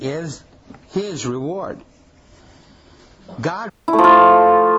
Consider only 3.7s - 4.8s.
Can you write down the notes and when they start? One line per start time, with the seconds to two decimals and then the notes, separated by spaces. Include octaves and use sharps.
3.88 E4
3.93 A3
3.99 F3
4.04 F4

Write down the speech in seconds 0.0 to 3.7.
is His reward. God